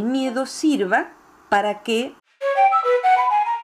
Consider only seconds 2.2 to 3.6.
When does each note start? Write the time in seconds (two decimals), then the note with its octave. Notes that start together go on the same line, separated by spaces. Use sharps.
2.42 C#5
2.56 G5
2.72 E6
2.84 B4
3.03 F#5
3.17 B5
3.30 G#5
3.46 A#5